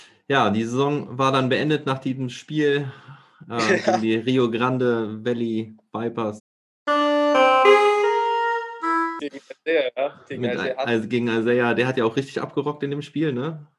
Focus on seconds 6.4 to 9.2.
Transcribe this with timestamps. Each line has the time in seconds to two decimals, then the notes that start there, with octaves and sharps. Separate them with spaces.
6.88 D4
7.34 C4
7.65 G#4
8.03 A#4
8.82 E4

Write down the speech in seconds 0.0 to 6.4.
ja, die Saison war dann beendet nach diesem Spiel äh, gegen die Rio Grande Valley Vipers.